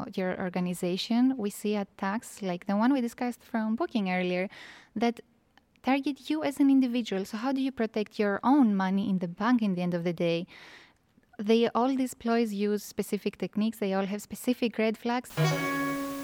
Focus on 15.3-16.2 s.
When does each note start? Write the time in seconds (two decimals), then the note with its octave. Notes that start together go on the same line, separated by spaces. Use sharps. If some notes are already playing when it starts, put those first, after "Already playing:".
15.37 D#3
15.44 F#4
15.51 C#4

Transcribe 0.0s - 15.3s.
your organization we see attacks like the one we discussed from booking earlier that target you as an individual. So how do you protect your own money in the bank in the end of the day? They all these ploys use specific techniques. They all have specific red flags.